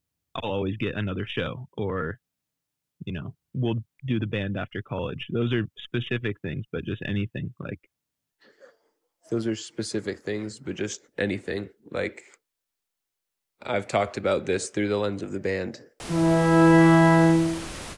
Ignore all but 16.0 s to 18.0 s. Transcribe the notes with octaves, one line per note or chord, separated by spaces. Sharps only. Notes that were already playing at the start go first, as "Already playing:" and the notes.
E3 E4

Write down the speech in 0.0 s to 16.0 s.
I'll always get another show or you know, we'll do the band after college. Those are specific things, but just anything like those are specific things, but just anything. Like I've talked about this through the lens of the band